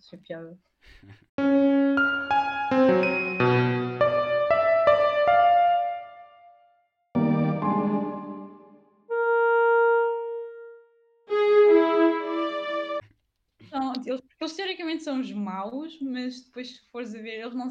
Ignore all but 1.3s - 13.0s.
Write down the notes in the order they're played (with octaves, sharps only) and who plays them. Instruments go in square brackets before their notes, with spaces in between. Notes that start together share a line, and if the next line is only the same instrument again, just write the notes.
[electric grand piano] C#4
F6
G#5
C4
F#3
D#7
B2
D5
E5
D5
F5
[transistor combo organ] D#3 G3 D5 [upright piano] A#3
[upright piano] G3 G#5 C6 [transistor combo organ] G#3 D4
[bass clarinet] A#4
[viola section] G#4
E4
D5